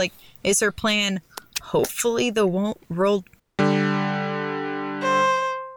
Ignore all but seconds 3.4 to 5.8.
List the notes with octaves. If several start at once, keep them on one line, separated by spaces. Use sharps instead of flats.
D3 G3
C5